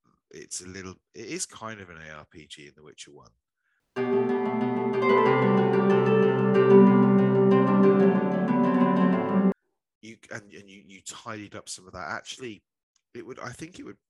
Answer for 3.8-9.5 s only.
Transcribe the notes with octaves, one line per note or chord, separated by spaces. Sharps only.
B2 G4
A3
B2
A3
B2
A3
B2 G4
C5
A3 B4
A4
C3 G4
G3 F#4
C3 F#4
G3 G4
C3 A4
G3 A4
C3
G3
C3 G4
G3 B3
C3
G3
C3
G3
C3 C4
G3 D4
D3 G4
F#3 A3
D3
F#3 A3
D3 B3
F#3 A3 C4
B3
D3 C4
F#3 A3 C4
A2
G3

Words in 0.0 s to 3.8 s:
It's a little. It is kind of an ARPG in The Witcher One.